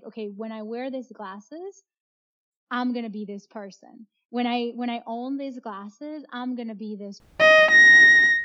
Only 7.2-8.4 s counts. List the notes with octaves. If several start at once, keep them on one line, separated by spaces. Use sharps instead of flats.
D#5
A#6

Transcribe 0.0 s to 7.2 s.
okay when i wear these glasses i'm going to be this person when i when i own these glasses i'm to be this